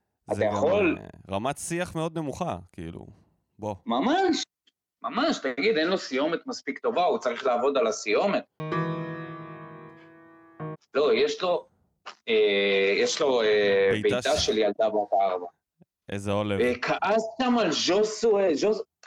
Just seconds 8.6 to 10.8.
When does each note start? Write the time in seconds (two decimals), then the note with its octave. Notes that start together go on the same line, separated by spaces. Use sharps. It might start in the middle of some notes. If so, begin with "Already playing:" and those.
Already playing: D#3
8.72 E3
10.60 D#3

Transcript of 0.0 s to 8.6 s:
אתה יכול- אה, רמת שיח מאוד נמוכה, כאילו. בוא. ממש, ממש, תגיד, אין לו סיומת מספיק טובה, הוא צריך לעבוד על הסיומת.